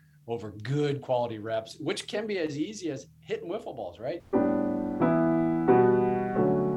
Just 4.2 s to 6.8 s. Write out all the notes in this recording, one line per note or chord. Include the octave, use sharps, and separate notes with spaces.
A2 G3 B3 D4 G4
E3 B3 E4
B2 G3 B3 F#4
D3 F#3 A3 C#4 F#4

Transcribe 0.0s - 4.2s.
over good quality reps, which can be as easy as hitting wiffle balls, right?